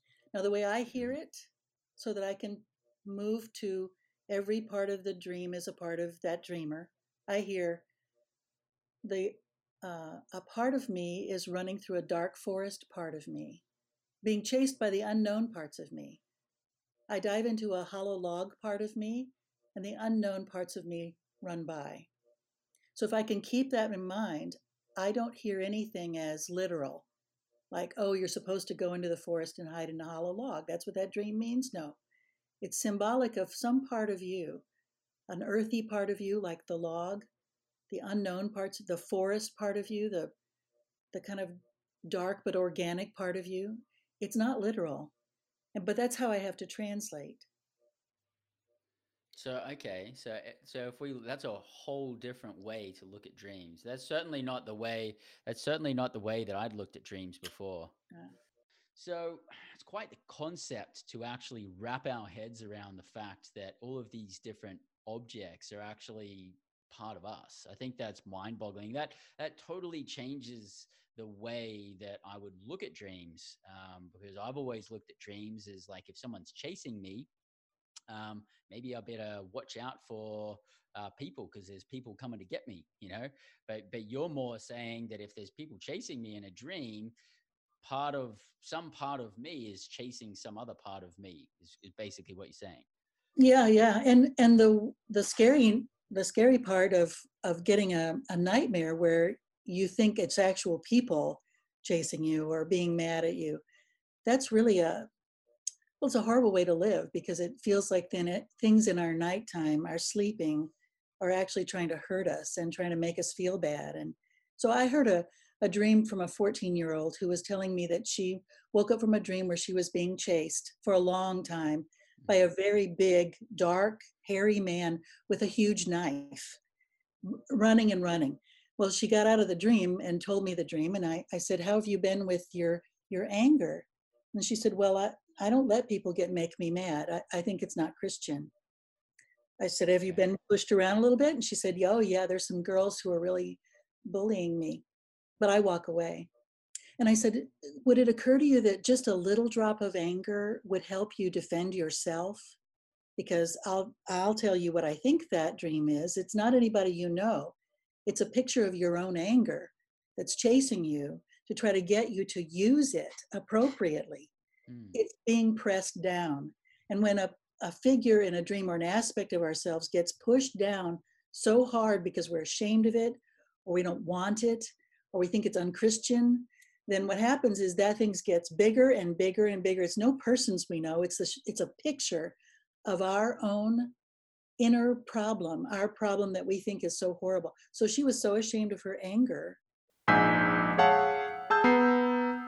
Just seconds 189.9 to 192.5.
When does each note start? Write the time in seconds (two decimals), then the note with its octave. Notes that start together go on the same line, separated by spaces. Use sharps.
190.08 A#1 G#2 G#5 E6 G6 B6
190.78 G#4 C#5 F5 F#5 A5
191.50 G#4 A5 E6 G6
191.64 B3 A#5 C7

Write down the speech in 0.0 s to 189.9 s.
Now, the way I hear it, so that I can move to every part of the dream is a part of that dreamer, I hear the uh, a part of me is running through a dark forest part of me, being chased by the unknown parts of me. I dive into a hollow log part of me, and the unknown parts of me run by. So if I can keep that in mind, I don't hear anything as literal, like, oh, you're supposed to go into the forest and hide in a hollow log. That's what that dream means? No. It's symbolic of some part of you, an earthy part of you, like the log, the unknown parts, the forest part of you, the, the kind of dark but organic part of you. It's not literal but that's how I have to translate. So okay, so eh, so if we that's a whole different way to look at dreams. That's certainly not the way. That's certainly not the way that I'd looked at dreams before. Uh, so it's quite the concept to actually wrap our heads around the fact that all of these different objects are actually part of us. I think that's mind-boggling. That that totally changes the way that I would look at dreams um, because I've always looked at dreams as like if someone's chasing me, um, maybe I better watch out for uh, people because there's people coming to get me, you know. But but you're more saying that if there's people chasing me in a dream, part of some part of me is chasing some other part of me is, is basically what you're saying. Yeah, yeah, and and the the scary the scary part of of getting a, a nightmare where you think it's actual people chasing you or being mad at you that's really a well it's a horrible way to live because it feels like then it, things in our nighttime our sleeping are actually trying to hurt us and trying to make us feel bad. And so i heard a, a dream from a 14 year old who was telling me that she woke up from a dream where she was being chased for a long time by a very big dark hairy man with a huge knife running and running. Well she got out of the dream and told me the dream and i, I said how have you been with your your anger? And she said well i, I don't let people get make me mad. I, I think it's not christian. I said have you been pushed around a little bit? And she said oh yeah there's some girls who are really bullying me but i walk away and i said would it occur to you that just a little drop of anger would help you defend yourself because i'll i'll tell you what i think that dream is it's not anybody you know it's a picture of your own anger that's chasing you to try to get you to use it appropriately. Mm. It's being pressed down. And when a, a figure in a dream or an aspect of ourselves gets pushed down so hard because we're ashamed of it, or we don't want it, or we think it's unchristian, then what happens is that thing gets bigger and bigger and bigger. It's no persons we know. It's a, it's a picture of our own inner problem, our problem that we think is so horrible. So she was so ashamed of her anger